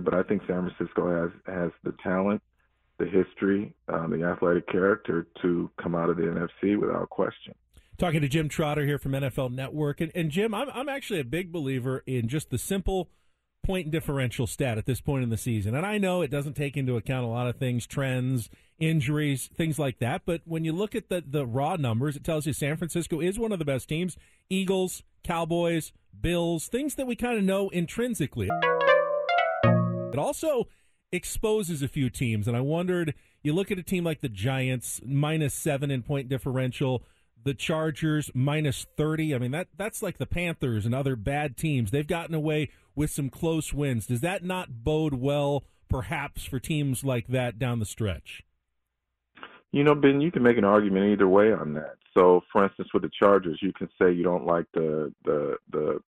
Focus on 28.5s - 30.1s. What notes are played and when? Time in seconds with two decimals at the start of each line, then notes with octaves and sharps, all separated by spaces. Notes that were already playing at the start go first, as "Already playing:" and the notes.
Already playing: E3 D#5 F5
28.62 B4 C#5
28.81 C#5
28.87 C5 D5
29.29 F5
29.38 E5 F#5
29.63 A#2 F3 C#5 D#5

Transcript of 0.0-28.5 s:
But I think San Francisco has has the talent, the history, um, the athletic character to come out of the NFC without question. Talking to Jim Trotter here from NFL Network, and, and Jim, I'm I'm actually a big believer in just the simple point differential stat at this point in the season. And I know it doesn't take into account a lot of things, trends, injuries, things like that. But when you look at the, the raw numbers, it tells you San Francisco is one of the best teams. Eagles, Cowboys, Bills, things that we kind of know intrinsically.